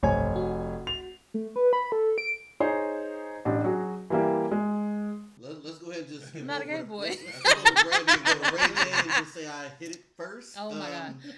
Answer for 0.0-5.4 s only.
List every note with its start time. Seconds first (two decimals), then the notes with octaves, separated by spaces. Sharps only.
0.03 F1 B1 G2 C5 C#5 G#5
0.36 F#4
0.87 F7
1.34 A3
1.56 B4
1.73 B5
1.92 A4
2.18 D7
2.60 D#4 G#4 C5 C#5
3.45 A1 D4 G4
3.64 F#3 F#4 G#4
4.10 E3 G3 A#3 E4 G4
4.51 G#3